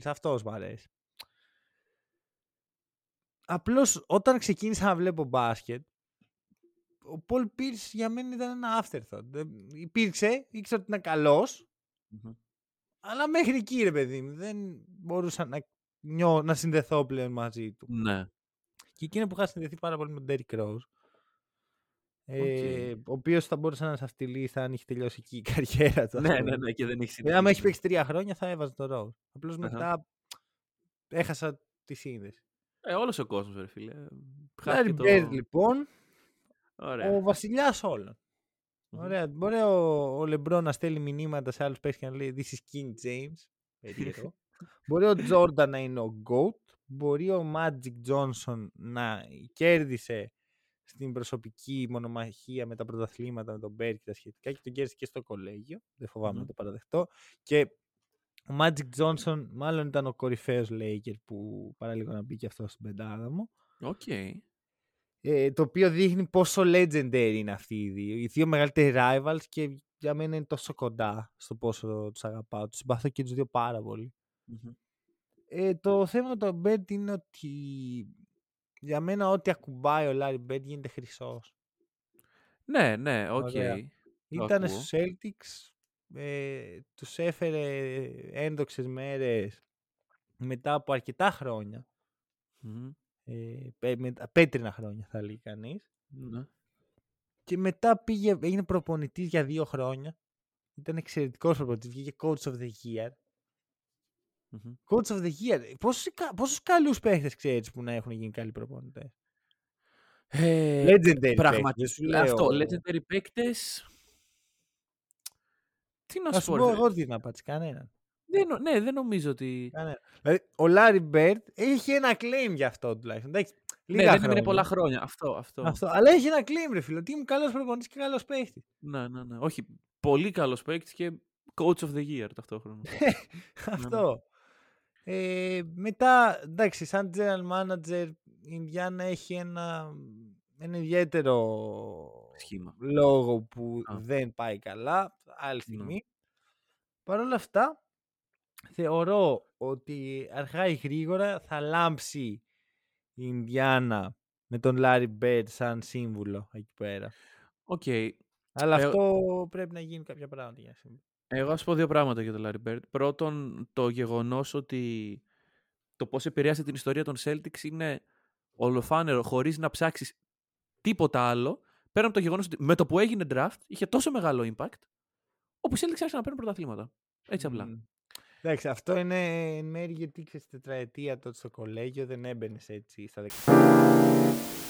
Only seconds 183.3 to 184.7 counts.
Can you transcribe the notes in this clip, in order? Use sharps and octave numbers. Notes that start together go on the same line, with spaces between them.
C#3 E3 A#3 D4 E4 G4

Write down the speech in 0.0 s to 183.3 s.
Αυτός μου αρέσει. Απλώς όταν ξεκίνησα να βλέπω μπάσκετ, ο Πολ Pierce για μένα ήταν ένα afterthought. Δεν- Υπήρξε, ήξερα ότι είναι καλός, Μμμ. αλλά μέχρι εκεί ρε παιδί μου. Δεν μπορούσα να, νιώ, να συνδεθώ πλέον μαζί του. Ναι. Και εκείνο που είχα συνδεθεί πάρα πολύ με τον Derrick Rose. Ε, ο οποίος θα μπορούσε να είναι σε αυτή τη λίστα αν είχε τελειώσει εκεί η καριέρα του. ας ναι, πούμε. ναι, ναι, και δεν έχει Ε, άμα έχει συνεχίσει. παίξει τρία χρόνια θα έβαζε τον Rose. Απλώς Αχα. μετά έχασα τη σύνδεση. Ε, όλος ο κόσμος, ρε φίλε. Larry Χάθηκε το... Bird λοιπόν, Ωραία. ο βασιλιάς όλων. Μμμ. Ωραία. Μπορεί ο, ο Λεμπρό να στέλνει μηνύματα σε άλλους παίχτες και να λέει This is King James. Περίεργο. Μπορεί ο Τζόρνταν να είναι ο GOAT. Μπορεί ο Magic Johnson να κέρδισε στην προσωπική μονομαχία με τα πρωταθλήματα, με τον Μπέρ και τα σχετικά και τον κέρδισε και στο κολέγιο. Δεν φοβάμαι Μμμ. να το παραδεχτώ. Και ο Magic Johnson μάλλον ήταν ο κορυφαίος Laker που παραλίγο να μπει και αυτός στην πεντάδα μου. Οκ. Ε, το οποίο δείχνει πόσο legendary είναι αυτοί οι δύο. Οι δύο μεγαλύτεροι rivals και για μένα είναι τόσο κοντά στο πόσο τους αγαπάω. Τους συμπαθώ και τους δύο πάρα πολύ. Μμμ. Ε, το θέμα με τον Bird είναι ότι για μένα ό,τι ακουμπάει ο Larry Bird γίνεται χρυσός. Ναι, ναι, οκ. Ωραία. Το Ήταν ακούω. στους Celtics, ε, τους έφερε ένδοξες μέρες μετά από αρκετά χρόνια. Μμμ. Ε, πέ- μετα- πέτρινα χρόνια θα λέει κανείς. Ναι. Και μετά πήγε, έγινε προπονητής για δύο χρόνια. Ήταν εξαιρετικός προπονητής, βγήκε coach of the year. Μμμ. Coach of the year. Πόσους, κα- πόσους καλούς παίχτες ξέρεις που να έχουν γίνει καλοί προπονητές; Ε, Legendary Πραγματικά. παίκτες, σου λέω. Αυτό, legendary παίκτες... Τι να Θα σου σου πω, πω ρε. εγώ τι να πάτε, κανέναν. Δεν, νο- ναι, δεν νομίζω ότι... κανέναν. Δηλαδή, ο Larry Bird έχει ένα claim για αυτό τουλάχιστον. Εντάξει, Ναι, λίγα δεν χρόνια. έμεινε πολλά χρόνια. Αυτό, αυτό. Αυτό. Αλλά έχει ένα claim, ρε φίλο. Ότι είμαι καλός προπονητής και καλός παίχτης. Ναι, ναι, ναι. Όχι, πολύ καλός παίκτης και coach of the year ταυτόχρονα. αυτό. Ε, μετά, εντάξει, σαν general manager η Ινδιάνα έχει ένα, ένα ιδιαίτερο Σχήμα. λόγο που δεν πάει καλά, άλλη στιγμή. Παρ' όλα αυτά, θεωρώ ότι αργά ή γρήγορα θα λάμψει η Ινδιάνα με τον Λάρι Μπερντ σαν σύμβουλο εκεί πέρα. Οκ. Αλλά ε, αυτό πρέπει να γίνει κάποια πράγματα για να Εγώ θα σου πω δύο πράγματα για τον Λάρι Μπερντ. Πρώτον, το γεγονός ότι το πώς επηρέασε την ιστορία των Celtics είναι ολοφάνερο χωρίς να ψάξεις τίποτα άλλο. Πέρα από το γεγονός ότι με το που έγινε draft είχε τόσο μεγάλο impact όπου οι Celtics άρχισαν να παίρνουν πρωταθλήματα. Έτσι απλά. Mm. Εντάξει, αυτό είναι εν μέρει γιατί ξέρεις τετραετία τότε στο κολέγιο δεν έμπαινες έτσι στα